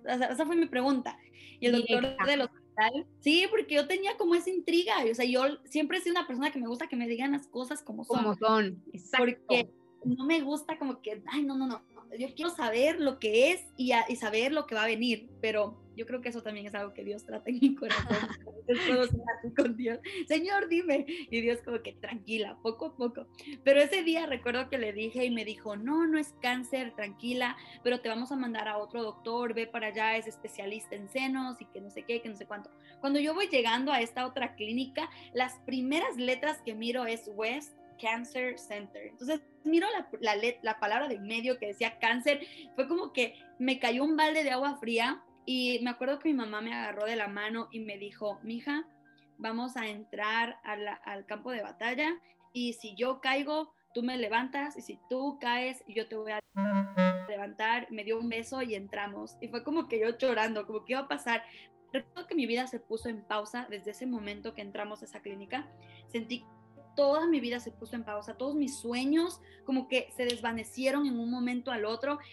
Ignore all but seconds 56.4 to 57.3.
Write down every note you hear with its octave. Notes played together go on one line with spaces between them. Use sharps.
G3
G#3
G3
F#3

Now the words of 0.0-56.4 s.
esa fue mi pregunta. Y el doctor del hospital, sí, porque yo tenía como esa intriga, o sea, yo siempre he sido una persona que me gusta que me digan las cosas como son. Como son, exacto. Porque no me gusta como que, ay, no, no, no, yo quiero saber lo que es y, y saber lo que va a venir, pero yo creo que eso también es algo que Dios trata en mi corazón. con Dios, Señor, dime. Y Dios como que tranquila, poco a poco. Pero ese día recuerdo que le dije y me dijo, no, no es cáncer, tranquila, pero te vamos a mandar a otro doctor, ve para allá, es especialista en senos y que no sé qué, que no sé cuánto. Cuando yo voy llegando a esta otra clínica, las primeras letras que miro es West Cancer Center. Entonces, miro la, la, la palabra de medio que decía cáncer, fue como que me cayó un balde de agua fría y me acuerdo que mi mamá me agarró de la mano y me dijo, mija, vamos a entrar al campo de batalla y si yo caigo, tú me levantas y si tú caes, yo te voy a